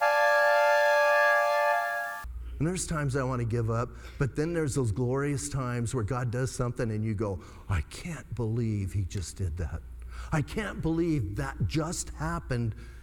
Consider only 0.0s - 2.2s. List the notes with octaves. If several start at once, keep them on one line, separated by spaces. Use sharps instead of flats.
D5 F5 G#5 A5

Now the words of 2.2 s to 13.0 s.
And there's times I want to give up, but then there's those glorious times where God does something and you go, I can't believe He just did that. I can't believe that just happened